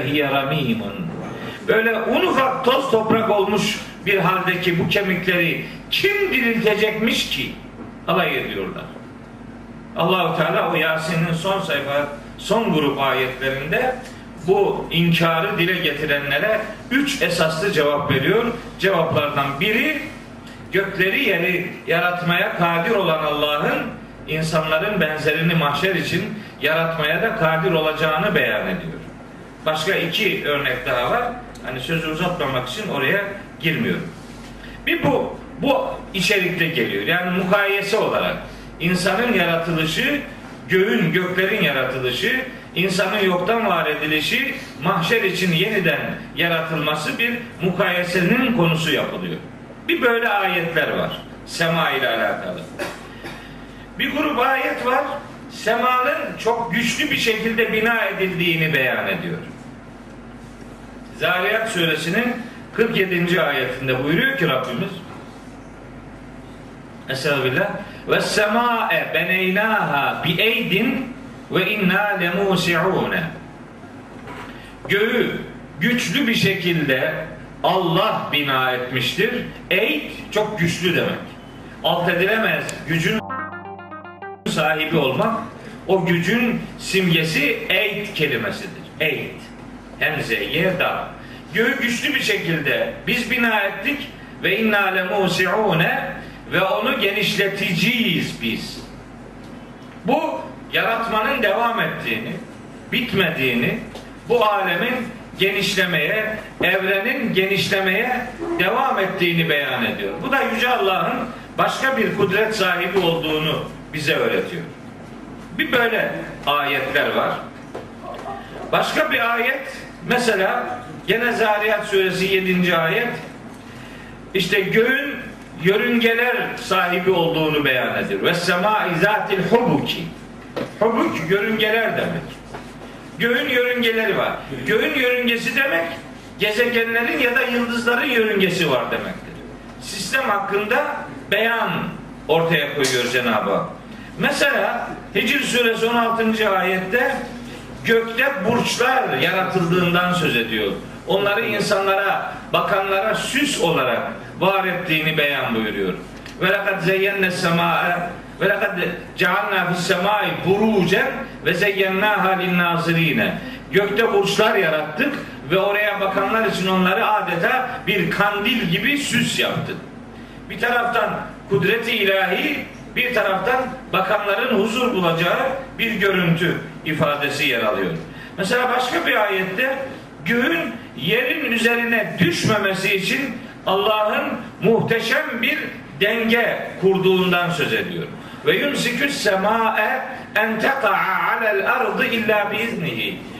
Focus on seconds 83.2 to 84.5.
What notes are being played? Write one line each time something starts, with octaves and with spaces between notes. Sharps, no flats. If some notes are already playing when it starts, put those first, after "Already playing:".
Already playing: G2 F3
C4
D#4
F4
G4
F4
D#4
F4
G4